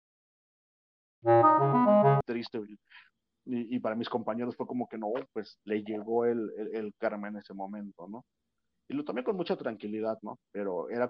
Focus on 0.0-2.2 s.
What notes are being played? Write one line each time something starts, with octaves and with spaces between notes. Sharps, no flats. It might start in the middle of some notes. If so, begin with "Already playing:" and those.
A#2
D#4
C#3
B3
G#3
C#3